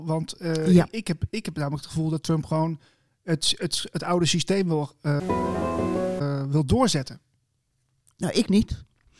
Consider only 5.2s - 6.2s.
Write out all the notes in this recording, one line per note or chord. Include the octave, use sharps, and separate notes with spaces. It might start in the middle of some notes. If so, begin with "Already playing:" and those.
Already playing: F#3
E2 B4
C5
E2
C5
F#3 C5
C#5